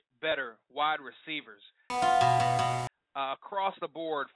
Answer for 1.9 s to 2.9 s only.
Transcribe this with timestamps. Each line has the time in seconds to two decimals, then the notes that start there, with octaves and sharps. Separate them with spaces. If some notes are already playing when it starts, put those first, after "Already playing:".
Already playing: B3
2.02 F4
2.21 B2
2.40 B2
2.59 B2